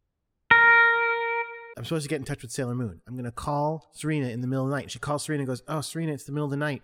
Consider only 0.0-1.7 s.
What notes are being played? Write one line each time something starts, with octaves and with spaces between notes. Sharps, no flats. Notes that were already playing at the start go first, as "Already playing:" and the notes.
A#4